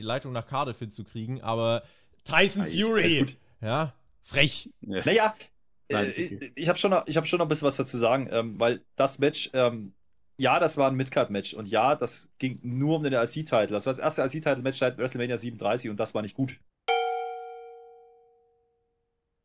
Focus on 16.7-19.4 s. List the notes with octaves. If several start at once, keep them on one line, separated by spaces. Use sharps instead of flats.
A#4 F#5 G5 G7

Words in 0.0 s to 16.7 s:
die Leitung nach Cardiff hinzukriegen, aber Tyson Fury. Ja, frech. Ja. Naja, Nein, okay. Ich habe schon, noch, hab schon noch ein bisschen was dazu sagen, ähm, weil das Match, ähm, ja, das war ein Midcard-Match und ja, das ging nur um den IC-Title. Das war das erste IC-Title-Match seit WrestleMania 37 und das war nicht gut.